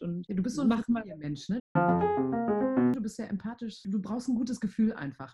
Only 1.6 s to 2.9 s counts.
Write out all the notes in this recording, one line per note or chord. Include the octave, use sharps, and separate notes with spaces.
F3
F2
G#4
C3
A#3
G#3
C4
B2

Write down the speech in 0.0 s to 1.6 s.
Und ja, du bist so ein Mensch, ne?